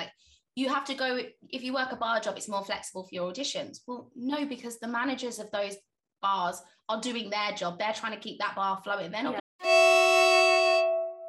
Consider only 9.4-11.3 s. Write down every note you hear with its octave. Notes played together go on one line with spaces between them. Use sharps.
F#4 E5